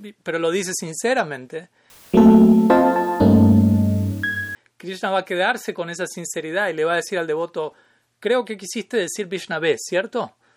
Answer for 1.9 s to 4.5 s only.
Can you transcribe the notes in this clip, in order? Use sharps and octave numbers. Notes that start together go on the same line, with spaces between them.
F#3 A3 A#3 C4 A4
C4 F4 C5 D#5 F5 A5
A5
G2 G3 A3 A#3 C#4 D#4
G#6